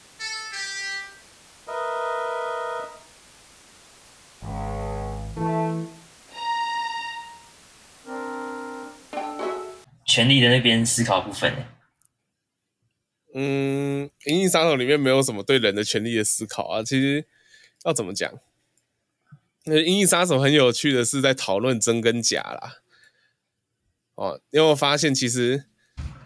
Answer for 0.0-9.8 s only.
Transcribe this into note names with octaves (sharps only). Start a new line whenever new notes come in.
A4
G4
A#4 B4 D#5 E5
G#1 C#2
E3 A3
A#5
C4 D4 A#4
D4 A4 G5
F#4 G#4 E5